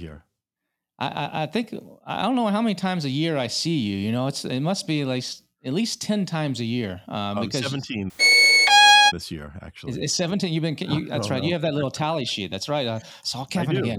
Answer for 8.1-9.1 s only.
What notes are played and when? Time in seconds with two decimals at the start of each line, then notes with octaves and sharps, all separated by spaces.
8.20 C#7
8.70 G#5